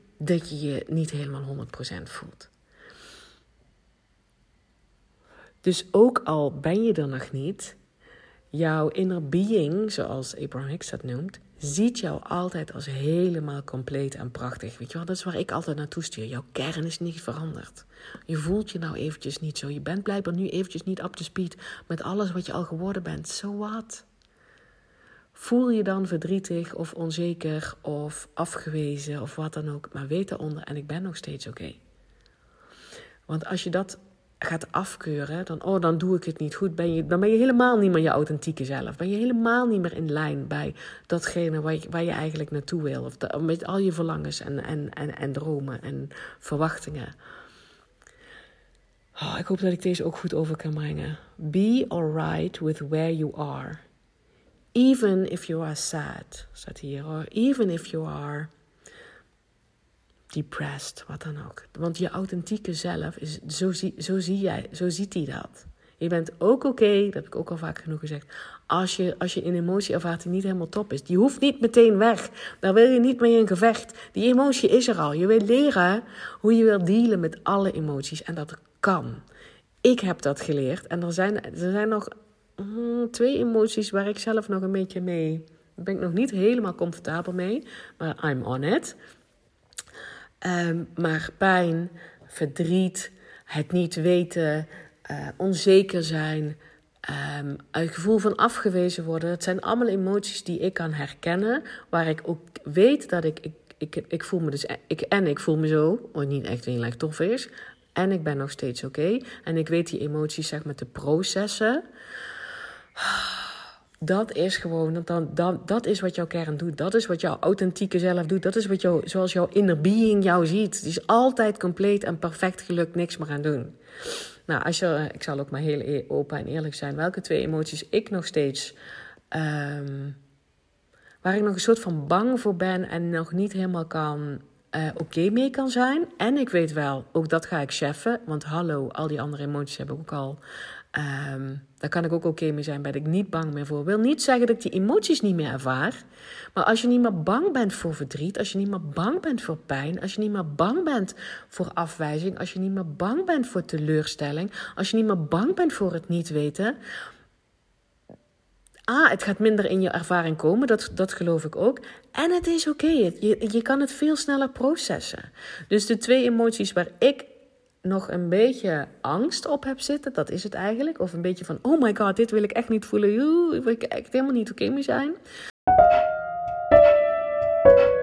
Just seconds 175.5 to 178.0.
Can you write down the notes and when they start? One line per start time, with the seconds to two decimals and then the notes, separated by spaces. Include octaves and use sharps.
175.67 F#5
175.78 D#5 F5
176.72 D5 E5
177.65 B4 C#5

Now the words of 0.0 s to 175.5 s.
dat je je niet helemaal 100% voelt. Dus ook al ben je er nog niet, jouw inner being, zoals Abraham Hicks dat noemt, ziet jou altijd als helemaal compleet en prachtig. Weet je wel, dat is waar ik altijd naartoe stuur. Jouw kern is niet veranderd. Je voelt je nou eventjes niet zo. Je bent blijkbaar nu eventjes niet up to speed met alles wat je al geworden bent. So what? Voel je dan verdrietig of onzeker of afgewezen of wat dan ook, maar weet eronder en ik ben nog steeds oké. Want als je dat gaat afkeuren, dan, oh, dan doe ik het niet goed, ben je, dan ben je helemaal niet meer je authentieke zelf. Ben je helemaal niet meer in lijn bij datgene waar je, waar je eigenlijk naartoe wil. Of met al je verlangens en, en, en, en dromen en verwachtingen. Oh, ik hoop dat ik deze ook goed over kan brengen. Be alright with where you are. Even if you are sad, staat hier. Or even if you are depressed, wat dan ook. Want je authentieke zelf, is, zo, zie, zo, zie jij, zo ziet hij dat. Je bent ook oké, dat heb ik ook al vaak genoeg gezegd. Als je, als je een emotie ervaart die niet helemaal top is. Die hoeft niet meteen weg. Daar wil je niet mee in gevecht. Die emotie is er al. Je wil leren hoe je wilt dealen met alle emoties. En dat kan. Ik heb dat geleerd. En er zijn, er zijn nog Mm, twee emoties waar ik zelf nog een beetje mee. ben ik nog niet helemaal comfortabel mee, maar I'm on it. Um, maar pijn, verdriet, het niet weten, uh, onzeker zijn, um, een gevoel van afgewezen worden. Het zijn allemaal emoties die ik kan herkennen, waar ik ook weet dat ik. ik ik, ik voel me dus, ik, en ik voel me zo, wat niet echt heel erg tof is. En ik ben nog steeds oké. En ik weet die emoties zeg maar te processen. Dat is gewoon, dat, dat, dat is wat jouw kern doet. Dat is wat jouw authentieke zelf doet. Dat is wat jou, zoals jouw inner being jou ziet. Het is altijd compleet en perfect gelukt, niks meer aan doen. Nou, als je, ik zal ook maar heel e- open en eerlijk zijn. Welke twee emoties ik nog steeds. Um, waar ik nog een soort van bang voor ben en nog niet helemaal kan. Uh, oké mee kan zijn. En ik weet wel, ook dat ga ik cheffen. Want hallo, al die andere emoties heb ik ook al Um, daar kan ik ook oké mee zijn, ben ik niet bang meer voor. Wil niet zeggen dat ik die emoties niet meer ervaar. Maar als je niet meer bang bent voor verdriet, als je niet meer bang bent voor pijn, als je niet meer bang bent voor afwijzing, als je niet meer bang bent voor teleurstelling, als je niet meer bang bent voor het niet weten. Ah, het gaat minder in je ervaring komen, dat, dat geloof ik ook. En het is oké, je, je kan het veel sneller processen. Dus de twee emoties waar ik nog een beetje angst op heb zitten, dat is het eigenlijk. Of een beetje van, oh my god, dit wil ik echt niet voelen. Wil ik echt helemaal niet oké mee zijn.